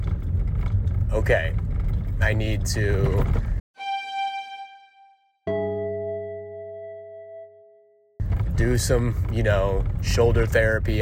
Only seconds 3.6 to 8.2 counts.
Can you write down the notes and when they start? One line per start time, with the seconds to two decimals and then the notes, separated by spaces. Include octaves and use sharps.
3.78 G5
5.47 G2 G#4 E5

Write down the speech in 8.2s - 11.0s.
do some, you know, shoulder therapy.